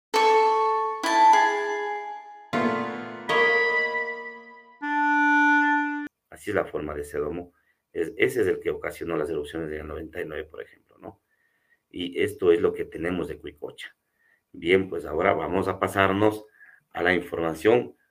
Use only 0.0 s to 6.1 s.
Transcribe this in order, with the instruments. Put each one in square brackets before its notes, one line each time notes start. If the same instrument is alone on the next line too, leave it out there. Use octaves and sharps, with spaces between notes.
[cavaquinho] A4 C#6
E4 A5
G#4
[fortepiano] A#2 A3 B3 [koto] F4
[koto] A#3 C#5 D#5 [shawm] B5
[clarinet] D4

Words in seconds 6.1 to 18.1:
Así es la forma de ese domo. Es, ese es el que ocasionó las erupciones del 99, por ejemplo, ¿no? Y esto es lo que tenemos de Cuicocha. Bien, pues ahora vamos a pasarnos a la información